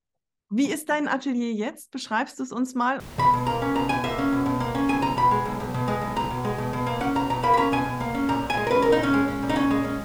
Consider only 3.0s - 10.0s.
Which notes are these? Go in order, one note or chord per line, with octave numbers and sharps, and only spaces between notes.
B2 B5
B2
A#3 A#5
C#4
B2 A#5
B2 G#5
A#3 E5
C#4
B2
B2
A#3
C#4
B1 G#5
B1 A#5
B2 B5
G#3
B1
B1
B2
G#3
B1
B1 A#5
B2
G#3
B2
B2
A#3
C#4 F#5
B2 A#5
B2 A#5
A#3 B5
B5
C#4 A#5
B2 G#5
B2
A#3
C#4
A#2 A#5
A#2
G#5
G#3
A#4
C#4 B4
A#4
A#2
D#4
A#2 C#4
G#3
C#4
A#2
D#4
A#2 C#4
G#3
C#4